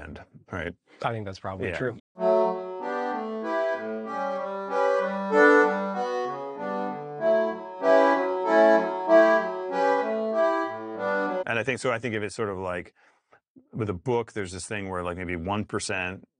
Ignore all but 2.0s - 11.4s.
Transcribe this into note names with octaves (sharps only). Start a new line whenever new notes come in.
F#3 A3
F#3
B3 D4 G4
A3
E4 G4 B4
A2
G3 C#4 G4
G3
C#4 G4 B4
G3
B3 D4 A4
G3
B3 F#4
C#3
G3 B3 D4
D3
F#3 A3 E4
F#3
C#4 E4 G4 B4
F#3
A3 C#4 E4 A4
F#3
A3 E4 G4
F#3
C#4 G4 B4
A3
E4 G4
A2
G3 B3 D4
F#3